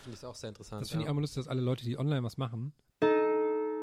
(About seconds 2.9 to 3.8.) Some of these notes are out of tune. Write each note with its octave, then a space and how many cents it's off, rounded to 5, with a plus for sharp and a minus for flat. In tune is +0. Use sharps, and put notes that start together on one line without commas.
D#4 +0 A4 -20 D#5 +0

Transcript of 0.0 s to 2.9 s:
finde ich auch sehr interessant. Das finde ich auch mal lustig, dass alle Leute, die online was machen,